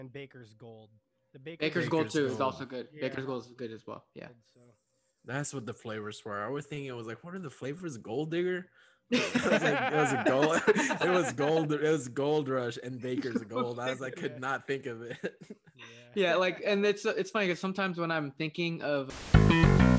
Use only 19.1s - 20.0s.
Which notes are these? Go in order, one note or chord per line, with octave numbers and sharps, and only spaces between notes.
G#1
E3
F#1
B1